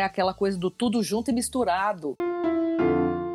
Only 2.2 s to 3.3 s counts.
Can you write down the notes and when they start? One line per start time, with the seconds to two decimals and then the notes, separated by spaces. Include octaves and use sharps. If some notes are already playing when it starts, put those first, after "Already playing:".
Already playing: F4
2.44 E4
2.79 F2 D3 F4